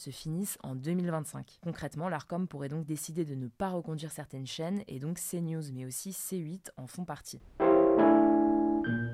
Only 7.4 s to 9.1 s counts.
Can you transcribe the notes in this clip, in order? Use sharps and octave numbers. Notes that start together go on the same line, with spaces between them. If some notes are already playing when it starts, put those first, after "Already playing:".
E4 G4 A#4 C5 C#5 F5
A3 D4 E4 G#5
A#2 G6